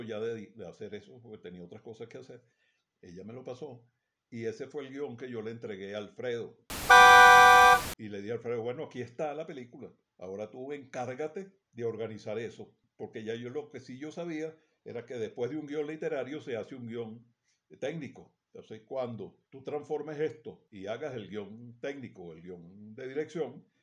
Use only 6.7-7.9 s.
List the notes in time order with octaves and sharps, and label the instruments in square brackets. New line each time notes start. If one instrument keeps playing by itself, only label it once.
[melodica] B4 F#5 G5 D6